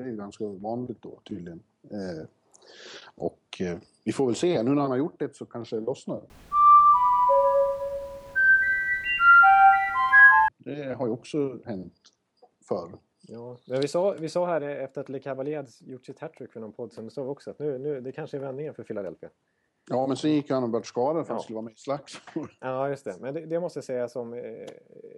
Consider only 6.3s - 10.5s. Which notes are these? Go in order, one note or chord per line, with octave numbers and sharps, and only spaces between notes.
D6
B5
C#5
G6
B6
B6
F7
F6
G5
B6
C6
G#6
A5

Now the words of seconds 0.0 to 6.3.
Det är ju ganska vanligt då tydligen. Eh, och eh, vi får väl se. Nu när han har gjort det så kanske det lossnar.